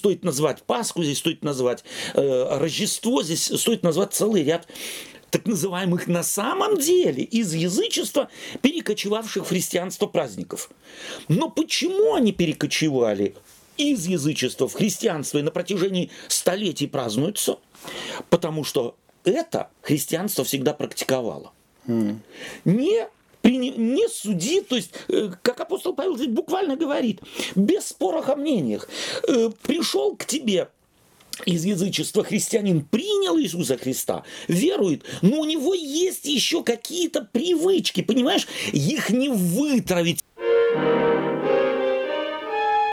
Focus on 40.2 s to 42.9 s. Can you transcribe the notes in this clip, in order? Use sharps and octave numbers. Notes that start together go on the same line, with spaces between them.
F4 A#4 C5 C#5
D#3 E3 G3 A#3 C4
C4 G4 G#4 A#4 C5 C#5
G4 C5
D#4 D5
A4 G#5